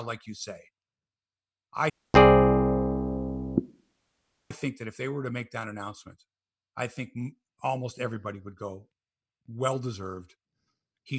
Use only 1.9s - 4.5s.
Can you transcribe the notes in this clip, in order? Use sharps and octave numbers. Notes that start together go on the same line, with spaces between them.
C2 C4 G#4 D5